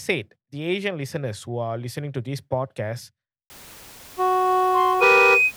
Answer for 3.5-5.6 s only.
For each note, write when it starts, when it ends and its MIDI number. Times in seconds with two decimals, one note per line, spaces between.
4.18 5.00 66
4.74 4.93 84
5.01 5.33 67
5.01 5.33 70
5.01 5.33 71
5.01 5.47 99